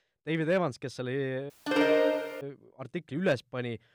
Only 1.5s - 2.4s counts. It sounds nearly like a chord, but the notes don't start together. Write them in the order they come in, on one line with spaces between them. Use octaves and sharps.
D4 C5 A#4 D#5